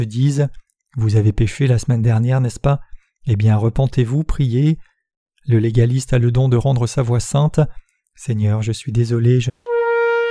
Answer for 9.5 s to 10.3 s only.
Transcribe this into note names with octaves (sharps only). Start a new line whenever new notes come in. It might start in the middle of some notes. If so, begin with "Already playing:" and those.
A#4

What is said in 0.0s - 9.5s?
disent Vous avez péché la semaine dernière, n'est-ce pas? Eh bien, repentez-vous, priez. Le légaliste a le don de rendre sa voix sainte. Seigneur, je suis désolé, je